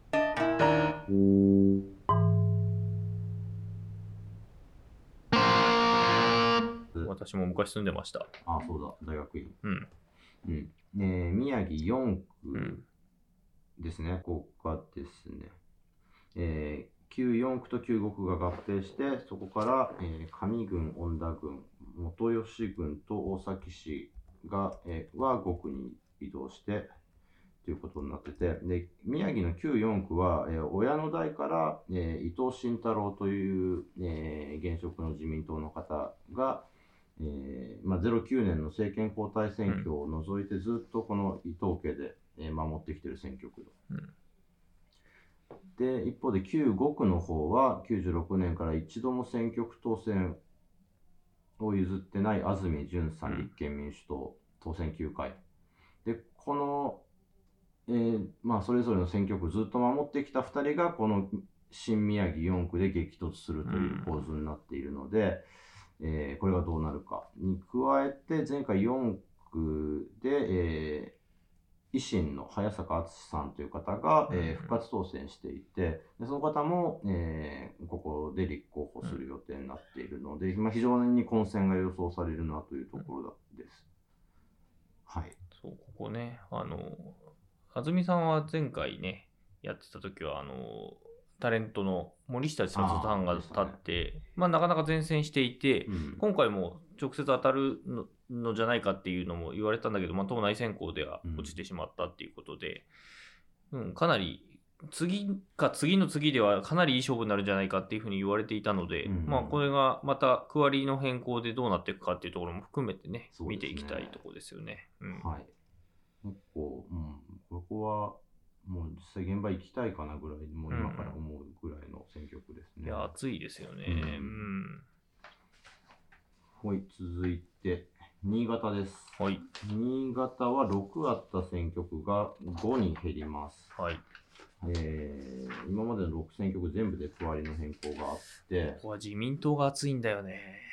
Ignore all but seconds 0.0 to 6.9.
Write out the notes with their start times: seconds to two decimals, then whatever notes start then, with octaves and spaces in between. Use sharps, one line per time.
0.13 D4 D#5
0.36 A#2 E4
0.59 D#2 D4 A#5
1.09 G2
2.09 G#2 E3
5.33 A#3 C5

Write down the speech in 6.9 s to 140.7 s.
はい私も昔住んでました。あ、そうだ、大学院。うん。うん。えー、宮城4区うん。ですね。ここがですね。えー、旧4区と旧5区が合併して、そこから、えー、上郡、恩田郡、元吉郡と大崎市 が、えー、は5区に移動して、ということになってて、で、宮城の旧4区は、えー親の代から、えー伊藤慎太郎という、えー現職の自民党の方が、えーまあ、09年の政権交代選挙を除いてずっとこの伊藤家で、えー守ってきてる選挙区と。うん で、一方で旧5区の方は96年から一度も選挙区当選 を譲ってない安住淳さん、うん立憲民主党、当選9回。で、この、えーまあ、それぞれの選挙区ずっと守ってきた2人が、この 新宮城4区で激突するという構図になっているので、えーこれがどうなるかに加えて、前回4 区で、えー維新の早坂敦さんという方が、えー復活当選していて、でその方も、えーここで立候補する予定になっているので、まあ、非常に混戦が予想されるなというところです。はい。そう、ここね、あの、安住さんは前回ね、やってた時は、あの、タレントの森下千里さんが立って、まあなかなか前線していて、うん今回も直接当たるののじゃないかっていうのも言われたんだけど、まあ党内選考では落ちてしまったっていうことで、うん、かなり、次か次の次ではかなりいい勝負になるんじゃないかっていうふうに言われていたので、うんまあこれがまた区割りの変更でどうなっていくかっていうところも含めてね、ねていきたいところですよね。うん。はい。結構、うん、ここは、もう実際現場行きたいかなぐらい、もう今から思うぐらいの選挙区ですね。いや、暑いですよね。ううんん。はい、続いて、新潟です。はい。新潟は6あった選挙区が5に減ります。はい。えー、今までの6選挙区全部で区割りの変更があってこ、こは自民党が暑いんだよね。